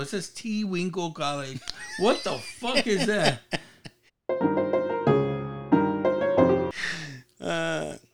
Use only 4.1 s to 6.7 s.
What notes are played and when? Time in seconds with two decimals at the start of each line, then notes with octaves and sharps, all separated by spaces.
4.29 C5
4.41 G2 D#3 A#4
4.57 C5
4.73 C5
4.90 A#4
5.06 C#2 C#3 G#4
5.72 G2 D#3 A#4
6.05 C5
6.21 C#5
6.37 F2 C3 D#3 C5
6.49 G4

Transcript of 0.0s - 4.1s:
It says T Winkle College. What the fuck is that?